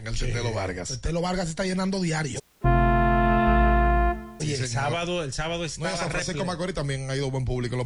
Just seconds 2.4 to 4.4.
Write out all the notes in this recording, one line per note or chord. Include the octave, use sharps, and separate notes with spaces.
G1 C3 A3 F4
A1